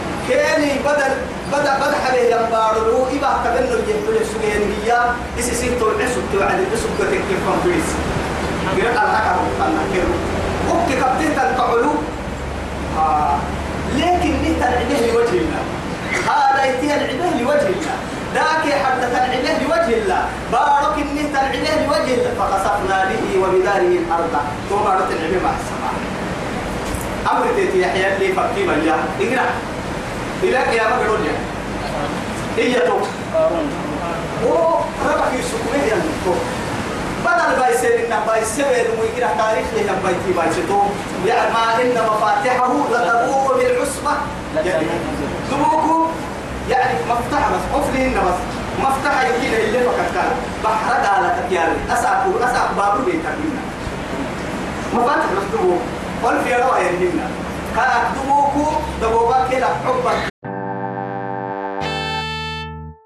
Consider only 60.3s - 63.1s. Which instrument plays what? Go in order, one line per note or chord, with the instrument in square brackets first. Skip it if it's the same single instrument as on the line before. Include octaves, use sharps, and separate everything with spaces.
[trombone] G2 [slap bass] B2 F#3 [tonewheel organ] G5 A5
[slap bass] D#2 [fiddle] A4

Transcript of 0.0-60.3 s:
كاني بدل بدل بدل حبيه ينبارو إبا كبنو يجيبوا السجين هي إسي سيتو العسوك توعد العسوك تكيف كمبريس قرأ الحكم أنا كيرو وقت كبتين تنقعلو. آه. لكن نهت العبه لوجه الله. هذا يتي العبه لوجه الله. ذاك حتى العبه لوجه الله. بارك النهت العبه لوجه الله. فخسفنا به وبداره الأرض. ثم بارك العبه مع السماء. أمر تيتي يحيى لي فكيما يا. إقرأ. إلى يا مقرون يا هي تو وربك يسكمه يا نكو بدل بايسين إن بايسين ويقرأ تاريخ لنا بايتي بايسيتو. يعني ما إن مفاتحه لتبوء بالعصبة. يعني تبوكو يعني مفتاح بس قفلهن بس. مفتاح يمكن اللي فقط كان بحر قالت يعني أسعب أسعب بابو بيتك مفاتح بس تبوك قل في رواية يهمنا كأكدبوكو دبوبا كده حبا